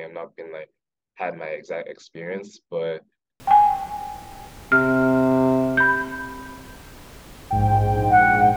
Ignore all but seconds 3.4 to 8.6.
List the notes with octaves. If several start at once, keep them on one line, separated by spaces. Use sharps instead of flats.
G5 G#5
C3 F6
B5 G6
A#1 G#2 G5
F#5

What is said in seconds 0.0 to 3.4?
have not been like had my exact experience, but